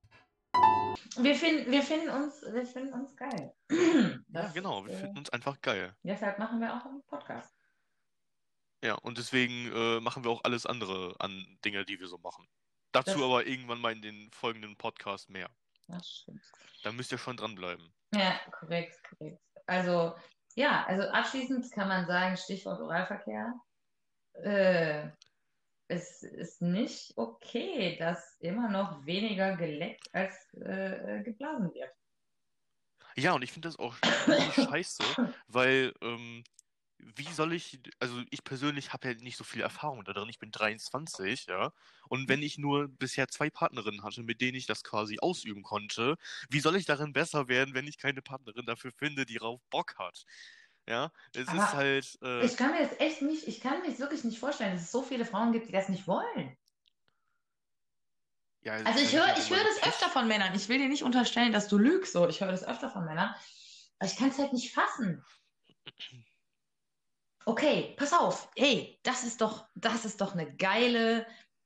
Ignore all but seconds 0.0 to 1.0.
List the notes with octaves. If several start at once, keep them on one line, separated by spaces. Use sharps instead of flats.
B5
A5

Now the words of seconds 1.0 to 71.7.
wir finden, wir finden uns, wir finden uns geil. Ja, Das genau, ist, wir äh, finden uns einfach geil. deshalb machen wir auch einen Podcast. Ja, und deswegen äh, machen wir auch alles andere an Dinge, die wir so machen. Dazu Das, aber irgendwann mal in den folgenden Podcast mehr. das stimmt. Da müsst ihr schon dranbleiben. Ja, korrekt, korrekt. Also, ja, also abschließend kann man sagen, Stichwort Oralverkehr. Äh, es ist nicht okay, dass immer noch weniger geleckt als äh, geblasen wird. Ja, und ich finde das auch scheiße, weil ähm, wie soll ich, also ich persönlich habe ja nicht so viel Erfahrung da drin, ich bin 23, ja, und wenn ich nur bisher zwei Partnerinnen hatte, mit denen ich das quasi ausüben konnte, wie soll ich darin besser werden, wenn ich keine Partnerin dafür finde, die darauf Bock hat? Ja, es ist Aber halt, äh, ich kann mir das echt nicht, ich kann mir das wirklich nicht vorstellen, dass es so viele Frauen gibt, die das nicht wollen. ja, Also ist ich ja höre, ich höre das öfter von Männern. Ich will dir nicht unterstellen, dass du lügst. So, ich höre das öfter von Männern. Aber ich kann es halt nicht fassen. Okay, pass auf. Hey, das ist doch, das ist doch eine geile,